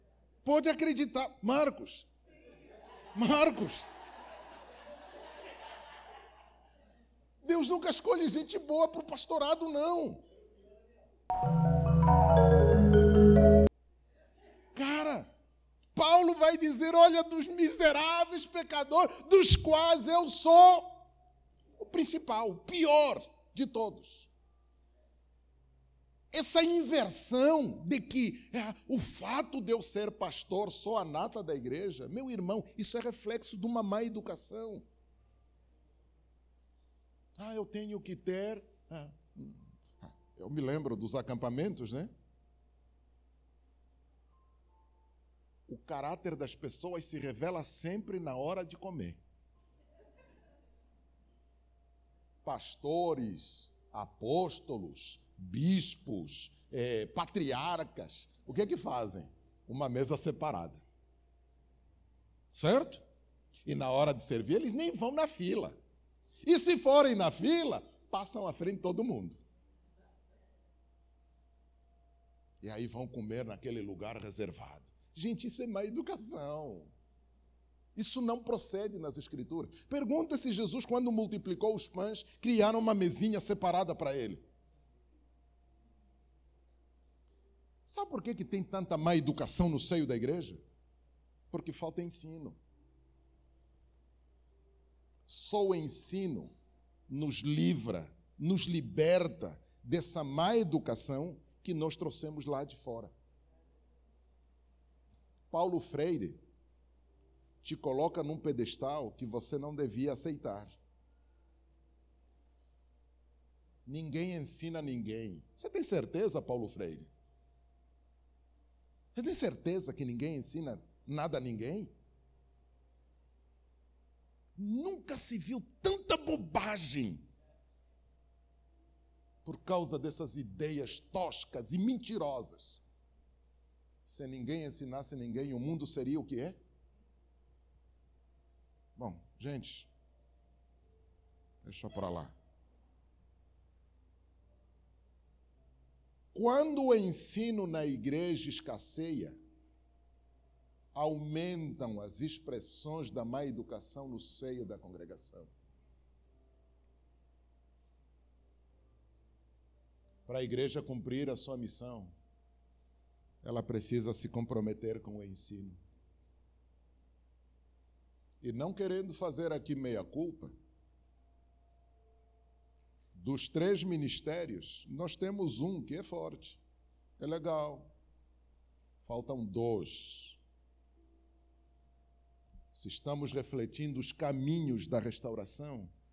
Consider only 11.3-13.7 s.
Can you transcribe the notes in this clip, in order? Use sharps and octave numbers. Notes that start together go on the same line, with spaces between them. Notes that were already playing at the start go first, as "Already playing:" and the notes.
Already playing: F#5 A#5
C#3 E3
D#2
C#3 E3
B5
D#2 F#5 A#5
E5 G#5
C#3 E3
A#4 C#5
D#2 A#4
G#4
D#3 G#3 A#4
D#2 G#4
D#3 G#3 G#4
D#2 C#5 E5